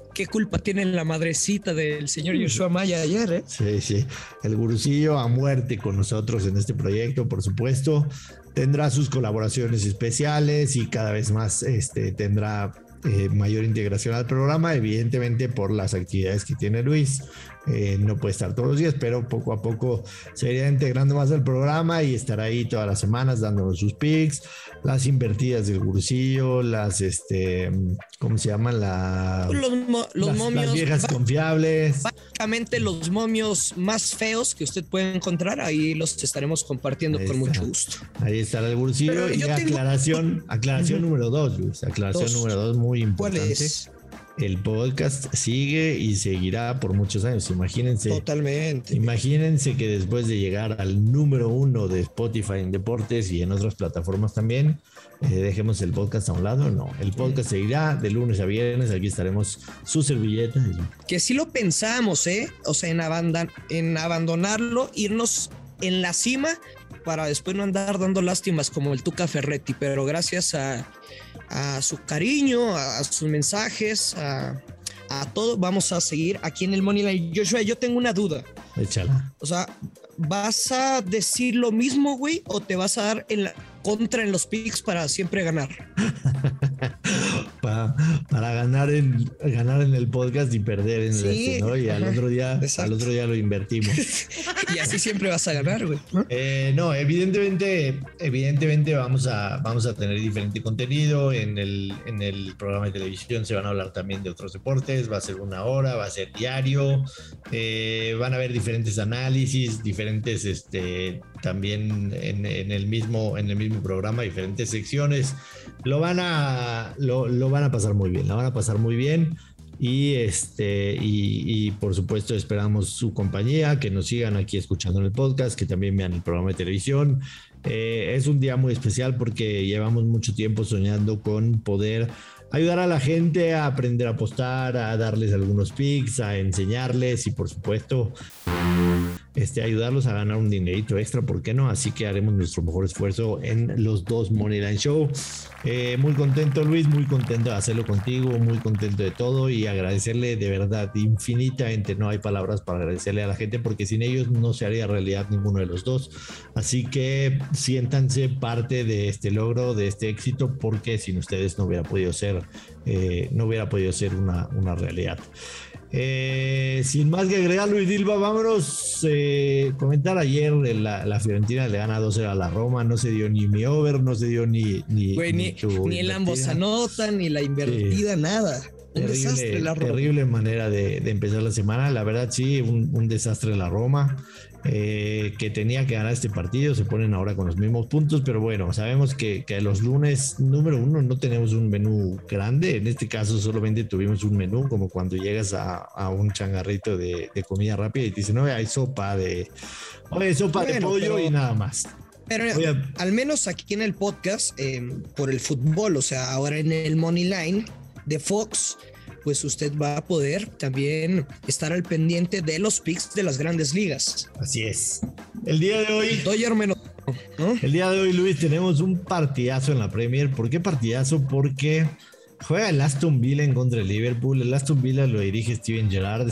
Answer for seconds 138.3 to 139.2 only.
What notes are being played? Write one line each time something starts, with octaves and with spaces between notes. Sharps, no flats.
F2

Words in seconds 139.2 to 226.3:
este, ayudarlos a ganar un dinerito extra, ¿por qué no? Así que haremos nuestro mejor esfuerzo en los dos Moneyline Show. Eh, muy contento Luis, muy contento de hacerlo contigo, muy contento de todo y agradecerle de verdad infinitamente, no hay palabras para agradecerle a la gente porque sin ellos no se haría realidad ninguno de los dos. Así que siéntanse parte de este logro, de este éxito, porque sin ustedes no hubiera podido ser eh, no hubiera podido ser una, una realidad. Eh, sin más que agregar, Luis Dilba, vámonos. Eh, comentar ayer la, la, Fiorentina le gana 2 a la Roma, no se dio ni mi over, no se dio ni. Ni, ni, el ambos anotan, ni la invertida, nada. terrible, terrible manera de, empezar la semana. La verdad, sí, un, un desastre la Roma. Eh, que tenía que ganar este partido, se ponen ahora con los mismos puntos, pero bueno, sabemos que, que, los lunes, número uno, no tenemos un menú grande, en este caso solamente tuvimos un menú, como cuando llegas a, a un changarrito de, de, comida rápida y te dicen, no, hay sopa de, oye, sopa de pollo y nada más. Pero al menos aquí en el podcast, eh, por el fútbol, o sea, ahora en el Money Line de Fox, pues usted va a poder también estar al pendiente de los picks de las grandes ligas. Así es. El día de hoy. Menos, El día de hoy, Luis, tenemos un partidazo en la Premier. ¿Por qué partidazo? Porque juega el Aston Villa en contra del Liverpool. El Aston Villa lo dirige Steven Gerrard.